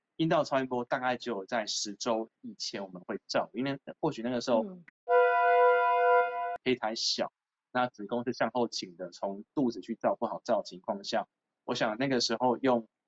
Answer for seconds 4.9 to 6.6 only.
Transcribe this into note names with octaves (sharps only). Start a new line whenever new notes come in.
B4 F5